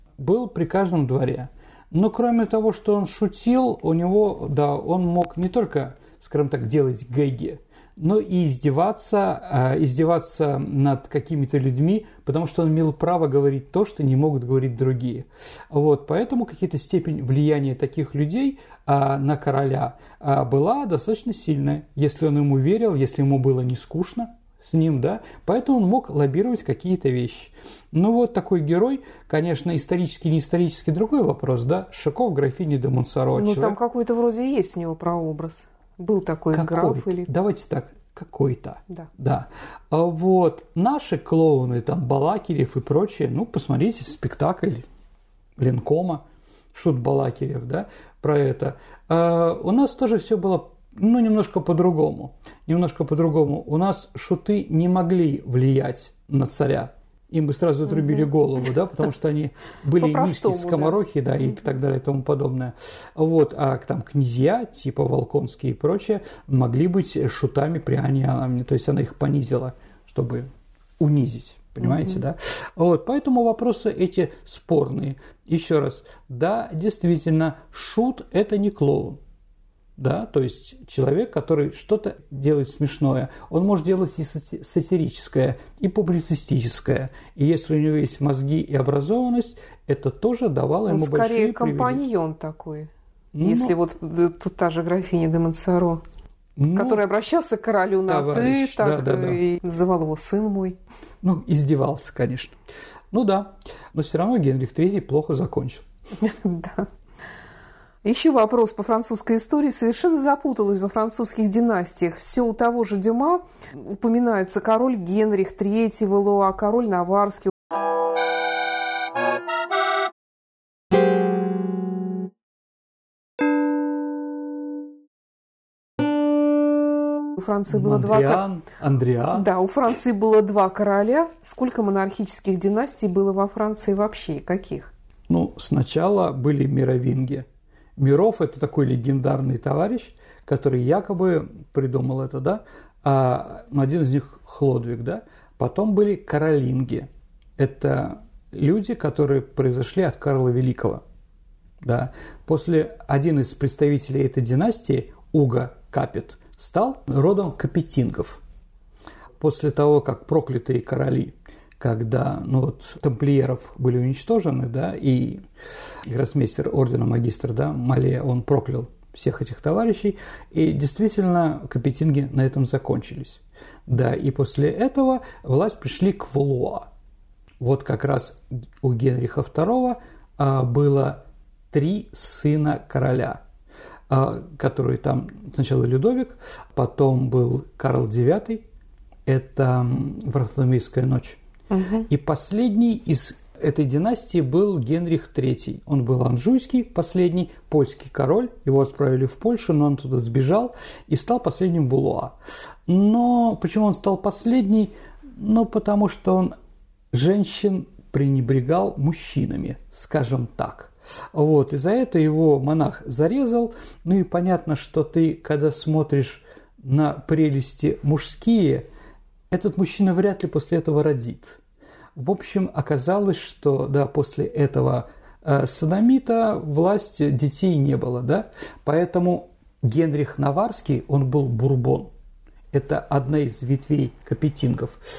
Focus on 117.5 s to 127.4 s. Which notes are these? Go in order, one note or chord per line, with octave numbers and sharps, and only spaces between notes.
E3 G3 G#5
F#5 G5
B2 F4 C#5 G#5
E5 A#5 F6
G4 E5 F#5
F#3 G#3 A#3 G4 G#4 C5
D4 B4
D4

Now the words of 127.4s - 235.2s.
У Франции было Андриан, два... Андриан. Да, у Франции было два короля. Сколько монархических династий было во Франции вообще? Каких? Ну, сначала были мировинги. Миров– это такой легендарный товарищ, который якобы придумал это, да, а один из них– Хлодвиг, да. Потом были каролинги– это люди, которые произошли от Карла Великого. Да. После один из представителей этой династии, Уга Капет, стал родом капетингов. После того, как проклятые короли, когда ну вот, тамплиеров были уничтожены, да, и гроссмейстер ордена магистр, да, Мале, он проклял всех этих товарищей, и действительно капетинги на этом закончились. Да, и после этого власть пришли к Валуа. Вот как раз у Генриха II а, было три сына короля, а, которые там сначала Людовик, потом был Карл IX, это Варфоломеевская ночь. Угу. И последний из этой династии был Генрих III. Он был анжуйский, последний польский король. Его отправили в Польшу, но он туда сбежал и стал последним Вулуа. Но почему он стал последний? Ну, потому что он женщин пренебрегал мужчинами, скажем так. Вот, и за это его монах зарезал. Ну и понятно, что ты, когда смотришь на прелести мужские, этот мужчина вряд ли после этого родит. В общем, оказалось, что да, после этого э, садомита власти детей не было, да, поэтому Генрих Наварский, он был бурбон– это одна из ветвей капетингов.